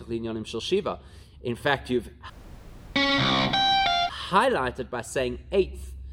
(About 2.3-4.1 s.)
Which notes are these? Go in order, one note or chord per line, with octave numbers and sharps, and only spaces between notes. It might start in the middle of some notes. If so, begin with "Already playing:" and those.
C#4
C2
G5
F5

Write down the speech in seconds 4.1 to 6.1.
highlighted by saying eighth